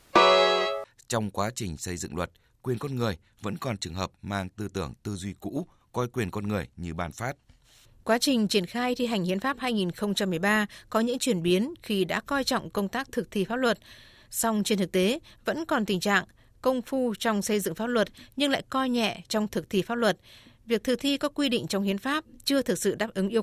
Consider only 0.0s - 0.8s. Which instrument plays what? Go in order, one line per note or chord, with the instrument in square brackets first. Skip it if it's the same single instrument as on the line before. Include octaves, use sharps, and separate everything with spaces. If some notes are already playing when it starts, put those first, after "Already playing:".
[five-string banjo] F#3 B4 [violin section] G#4 C#5 [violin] E5 [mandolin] D6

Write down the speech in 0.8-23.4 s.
trong quá trình xây dựng luật, quyền con người vẫn còn trường hợp mang tư tưởng tư duy cũ, coi quyền con người như ban phát. Quá trình triển khai thi hành Hiến pháp 2013 có những chuyển biến khi đã coi trọng công tác thực thi pháp luật. Song trên thực tế vẫn còn tình trạng công phu trong xây dựng pháp luật nhưng lại coi nhẹ trong thực thi pháp luật. Việc thực thi các quy định trong hiến pháp chưa thực sự đáp ứng yêu